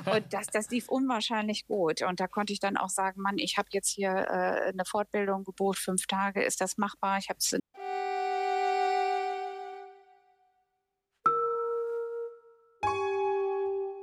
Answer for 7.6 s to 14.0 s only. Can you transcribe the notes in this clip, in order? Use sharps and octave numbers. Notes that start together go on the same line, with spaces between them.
G4 F#5
A#4 E6
G4 G#5 C#6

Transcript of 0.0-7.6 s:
und das, das lief unwahrscheinlich gut. Und da konnte ich dann auch sagen, Mann, ich habe jetzt hier äh, eine Fortbildung gebucht, fünf Tage, ist das machbar? Ich habe